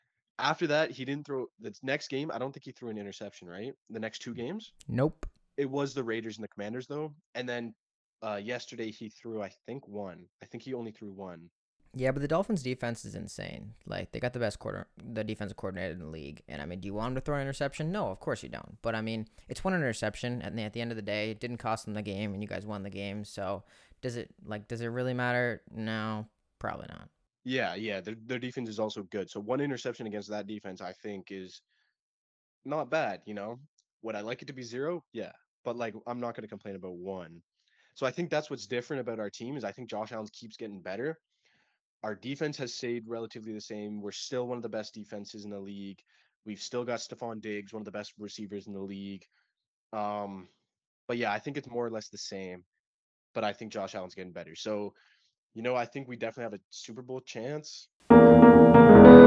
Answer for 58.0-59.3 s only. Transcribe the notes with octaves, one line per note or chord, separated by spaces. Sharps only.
E2 A#3
E2
A#3
E2
C#3 A#3
G#3
E2
B3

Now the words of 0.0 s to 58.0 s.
After that, he didn't throw the next game. I don't think he threw an interception, right? The next two games? Nope. It was the Raiders and the Commanders though. And then uh yesterday he threw I think one. I think he only threw one. Yeah, but the Dolphins defense is insane. Like they got the best quarter the defensive coordinator in the league. And I mean, do you want him to throw an interception? No, of course you don't. But I mean, it's one interception and at the end of the day, it didn't cost them the game and you guys won the game. So does it like does it really matter? No, probably not. Yeah, yeah, their their defense is also good. So one interception against that defense, I think, is not bad. You know, would I like it to be zero? Yeah, but like I'm not going to complain about one. So I think that's what's different about our team is I think Josh Allen keeps getting better. Our defense has stayed relatively the same. We're still one of the best defenses in the league. We've still got Stefon Diggs, one of the best receivers in the league. Um, but yeah, I think it's more or less the same. But I think Josh Allen's getting better. So you know, I think we definitely have a Super Bowl chance.